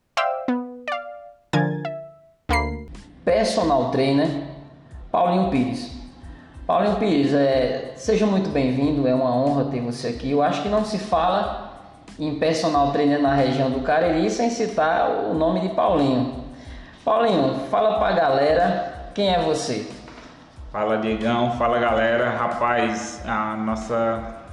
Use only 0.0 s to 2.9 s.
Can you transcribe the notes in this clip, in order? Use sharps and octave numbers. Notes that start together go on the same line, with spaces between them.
C5 D5 E5 F5 G5 E6
B3
D5 F5
D3 F3 A#4 G#5 G#6 A6
E5
D2 A#3 B5 C7